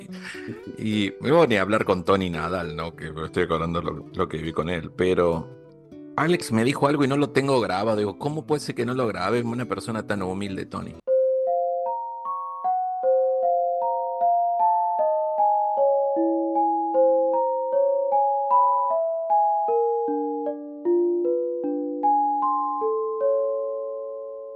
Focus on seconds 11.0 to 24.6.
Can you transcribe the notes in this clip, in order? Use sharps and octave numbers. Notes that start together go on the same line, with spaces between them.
C5
F5
A#5
C#6
F#5
C5
F5
A#5
F5
A5
D#5
G#5
C#5
E4
G#5
C5
A#5
C#5
G#5
B5
E5
G#5
A#4
D4
D5
F4
B4
D4
G#5
C6
A4
C#5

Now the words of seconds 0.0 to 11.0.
y me voy a hablar con Tony Nadal, ¿no? Que estoy acordando lo, que vi con él, pero Alex me dijo algo y no lo tengo grabado. Digo, ¿cómo puede ser que no lo grabe una persona tan humilde, Tony?